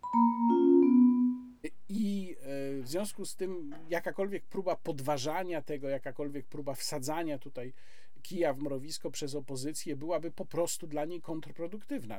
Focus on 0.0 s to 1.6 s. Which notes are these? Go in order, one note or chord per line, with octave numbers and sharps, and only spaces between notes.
B5
A#3 A#5
C#4 F4
B3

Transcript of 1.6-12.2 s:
I w związku z tym jakakolwiek próba podważania tego, jakakolwiek próba wsadzania tutaj kija w mrowisko przez opozycję byłaby po prostu dla niej kontrproduktywna.